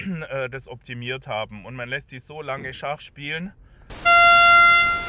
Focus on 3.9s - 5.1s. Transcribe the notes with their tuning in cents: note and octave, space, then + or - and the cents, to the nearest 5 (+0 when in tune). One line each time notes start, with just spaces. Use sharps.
F5 -20